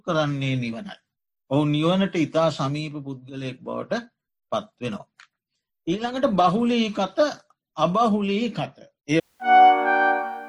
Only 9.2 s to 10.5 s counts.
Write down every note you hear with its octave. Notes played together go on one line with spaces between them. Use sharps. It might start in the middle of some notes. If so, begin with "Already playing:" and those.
A#3 D4 F#4 F#5
G5